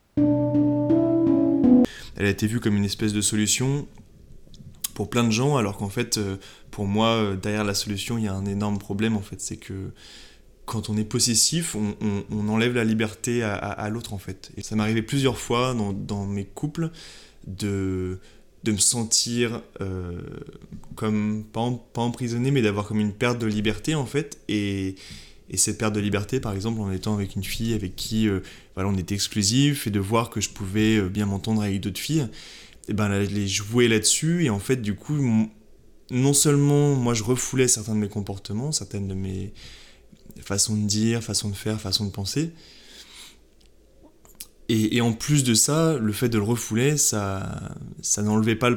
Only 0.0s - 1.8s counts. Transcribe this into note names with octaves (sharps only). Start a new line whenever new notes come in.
B2 A3 D4
D4
E4
C#4
B3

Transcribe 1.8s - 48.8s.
elle a été vue comme une espèce de solution pour plein de gens, alors qu'en fait, euh, pour moi, euh, derrière la solution, il y a un énorme problème, en fait, c'est que quand on est possessif, on, enlève la liberté à, l'autre, en fait. Et ça m'est arrivé plusieurs fois dans, mes couples de, de me sentir euh, comme, pas, pas, emprisonné, mais d'avoir comme une perte de liberté, en fait, et... Et cette perte de liberté, par exemple, en étant avec une fille avec qui voilà, on était exclusif, et de voir que je pouvais bien m'entendre avec d'autres filles, et eh ben, les jouer là-dessus. Et en fait, du coup, non seulement moi je refoulais certains de mes comportements, certaines de mes façons de dire, façons de faire, façons de penser, Et, en plus de ça, le fait de le refouler, ça, ça n'enlevait pas le